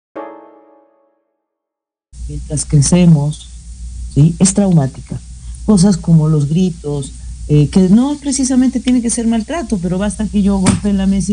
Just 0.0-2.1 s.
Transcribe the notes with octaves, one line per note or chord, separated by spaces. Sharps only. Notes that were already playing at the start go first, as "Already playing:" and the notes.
D#4 E4 G#4 A4 C#5 D5